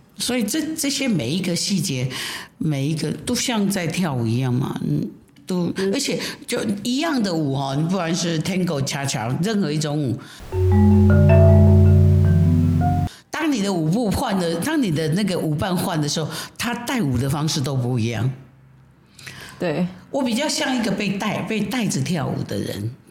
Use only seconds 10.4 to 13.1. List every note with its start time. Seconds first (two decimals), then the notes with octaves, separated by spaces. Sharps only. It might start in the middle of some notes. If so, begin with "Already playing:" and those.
10.52 F#2
10.72 G#3
10.91 F#2
11.10 D3
11.29 F#2 E5
11.48 G#3
11.68 F#2
11.86 D3
12.05 D2
12.25 E3
12.44 B3
12.62 C#3
12.81 D2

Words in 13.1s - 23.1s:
当你的舞步换的，当你的那个舞伴换的时候，他带舞的方式都不一样。对，我比较像一个被带被带着跳舞的人。